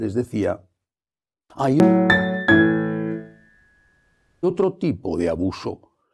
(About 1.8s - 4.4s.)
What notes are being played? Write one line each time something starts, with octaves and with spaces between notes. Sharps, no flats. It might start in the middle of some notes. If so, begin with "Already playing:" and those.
Already playing: A2 F#3
A6
A2 E3 G#6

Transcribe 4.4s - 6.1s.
otro tipo de abuso.